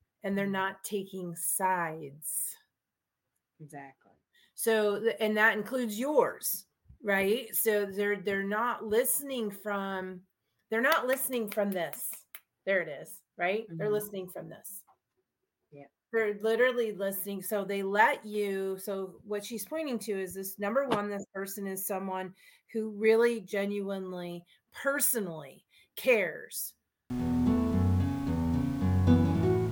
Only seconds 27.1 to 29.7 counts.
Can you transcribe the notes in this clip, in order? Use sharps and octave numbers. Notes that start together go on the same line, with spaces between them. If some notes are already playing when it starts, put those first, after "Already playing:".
Already playing: B2
E2
E3 A3
F#2
C#3
E2
C#3
F#2
E3 B3
C#4
A2
F#4